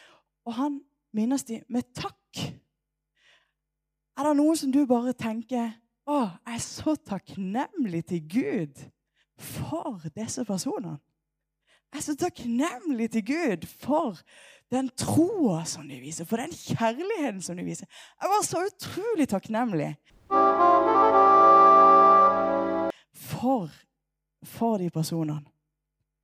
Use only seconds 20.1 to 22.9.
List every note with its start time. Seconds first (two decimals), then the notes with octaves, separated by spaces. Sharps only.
20.31 A2 G3 C#4 E4 G4
20.59 F4
20.86 A4
20.94 G4
21.02 A4
21.13 G4